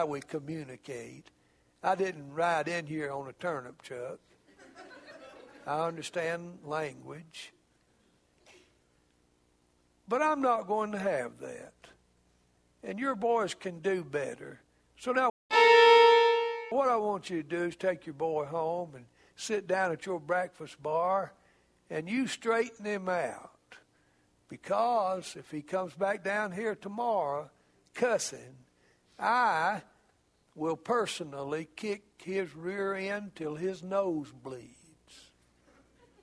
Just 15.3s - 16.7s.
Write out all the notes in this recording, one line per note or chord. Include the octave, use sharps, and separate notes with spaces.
A4 A#4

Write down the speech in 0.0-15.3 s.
we communicate. I didn't ride in here on a turnip truck. I understand language. But I'm not going to have that. And your boys can do better. So now